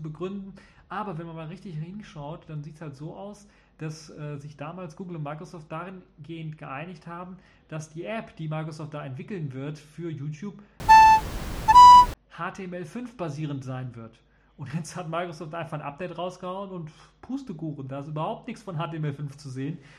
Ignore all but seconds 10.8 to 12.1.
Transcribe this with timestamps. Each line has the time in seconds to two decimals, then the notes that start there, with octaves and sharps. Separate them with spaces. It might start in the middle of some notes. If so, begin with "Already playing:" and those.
10.89 A5
11.68 A5
11.74 B5